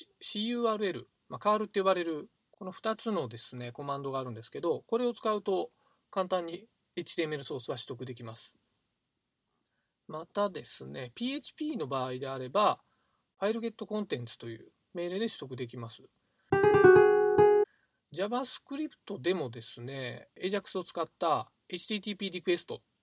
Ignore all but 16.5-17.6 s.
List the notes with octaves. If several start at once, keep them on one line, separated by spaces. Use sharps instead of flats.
G4
G#4
G4
F#4
G#4
G#4